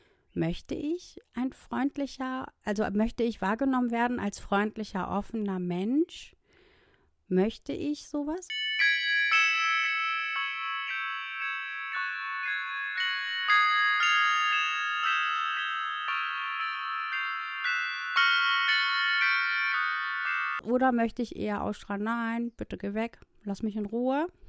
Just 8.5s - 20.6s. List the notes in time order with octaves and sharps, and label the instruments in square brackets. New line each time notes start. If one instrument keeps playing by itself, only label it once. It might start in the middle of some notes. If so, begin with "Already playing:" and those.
Already playing: [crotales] A6 C#7 F#7
G#6 B6 D7
E6 G#6 C#7 E7 G7
G#6 B6 E7
C#6 E6 G#6 C#7 F#7
G6 B6 D7 F7
G#6 C#7 E7
C#6 F#6 A6 C#7
G#6 C7 D#7
F#6 A#6 C#7 F#7
D#6 G#6 C7
F6 A6 C#7 F7
G#6 C7 E7
E6 G6 B6 E7 G7
G#6 B6 E7 G7
C#6 F6 A6 D7 F7
E6 A6 D7
G6 C7 F7
F#6 B6 E7
C#6 F6 A#6 C#7 F#7
A6 C#7 F#7
G6 B6 D7 F#7
D#6 F#6 B6 D7
D6 G6 C7 E7